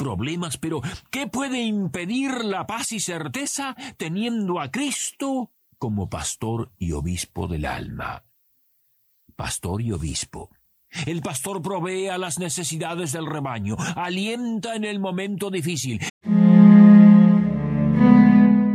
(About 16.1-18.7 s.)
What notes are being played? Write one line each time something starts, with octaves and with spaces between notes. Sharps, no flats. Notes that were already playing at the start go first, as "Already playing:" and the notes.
F3 G#3
D2 D3 F3
G#3 B3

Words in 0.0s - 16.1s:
problemas, pero ¿qué puede impedir la paz y certeza teniendo a Cristo como pastor y obispo del alma. Pastor y obispo. El pastor provee a las necesidades del rebaño, alienta en el momento difícil,